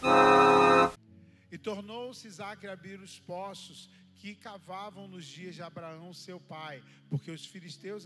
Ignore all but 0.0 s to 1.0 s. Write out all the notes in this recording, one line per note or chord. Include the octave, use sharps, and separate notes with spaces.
G#2 C#3 F3 C4 D#6 E6